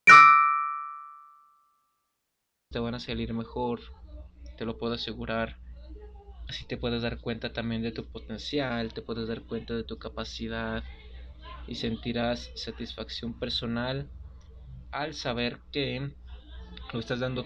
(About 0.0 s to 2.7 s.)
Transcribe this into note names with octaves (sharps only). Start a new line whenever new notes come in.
D6 E6 F#6 A#6 D7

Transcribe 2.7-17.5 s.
te van a salir mejor, te lo puedo asegurar. Así te puedes dar cuenta también de tu potencial, te puedes dar cuenta de tu capacidad y sentirás satisfacción personal al saber que lo estás dando